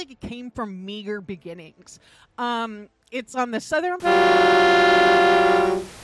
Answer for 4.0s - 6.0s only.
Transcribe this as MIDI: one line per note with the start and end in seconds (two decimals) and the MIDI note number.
4.05 5.83 54
4.05 5.83 55
4.05 5.83 65